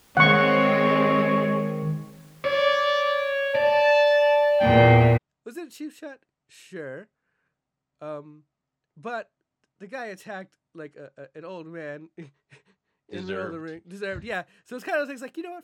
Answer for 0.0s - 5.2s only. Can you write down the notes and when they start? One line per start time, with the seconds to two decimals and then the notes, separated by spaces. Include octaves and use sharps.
0.17 D#3 G#3 C4 C#5 F#5 C#6
2.45 C#5 D5
3.55 D5 A5
4.60 E2 A#2 G5